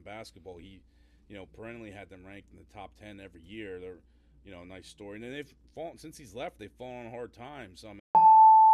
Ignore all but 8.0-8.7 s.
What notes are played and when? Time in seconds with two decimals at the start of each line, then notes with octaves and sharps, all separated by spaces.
8.15 A5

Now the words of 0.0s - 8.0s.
basketball, he, you know, perennially had them ranked in the top ten every year. They're, you know, a nice story. And they've fallen since he's left. They've fallen on hard times. Um,